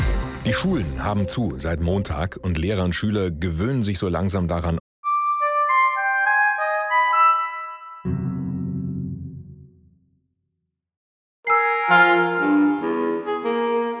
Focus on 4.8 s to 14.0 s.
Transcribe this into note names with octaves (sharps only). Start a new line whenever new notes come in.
D6
D5
C6
G5
G#5
D#5
B5
E6
F#1 E2 C3 F#3
A#4 G#5 E6 C7
F3 F4
G2
E2
G#4
A#3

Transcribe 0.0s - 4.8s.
Die Schulen haben zu seit Montag und Lehrer und Schüler gewöhnen sich so langsam daran,